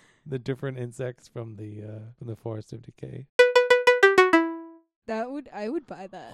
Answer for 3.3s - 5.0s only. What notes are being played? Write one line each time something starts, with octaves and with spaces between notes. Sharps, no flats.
B4
B4
B4
B4
G4
F#4
E4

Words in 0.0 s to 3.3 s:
the different insects from the uh, from the forest of decay.